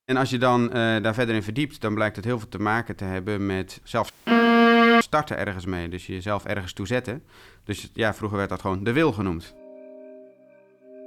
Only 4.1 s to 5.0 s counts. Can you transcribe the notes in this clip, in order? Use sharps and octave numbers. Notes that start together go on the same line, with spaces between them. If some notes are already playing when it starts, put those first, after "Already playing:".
A#3